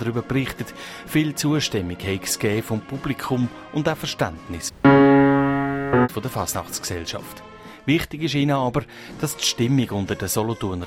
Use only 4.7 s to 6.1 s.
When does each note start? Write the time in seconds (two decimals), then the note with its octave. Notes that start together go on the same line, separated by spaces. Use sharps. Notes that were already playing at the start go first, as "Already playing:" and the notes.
4.84 C#3 C#4
5.93 B2 B3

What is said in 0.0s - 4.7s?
darüber berichtet, viel Zustimmung hat es vom Publikum und auch Verständnis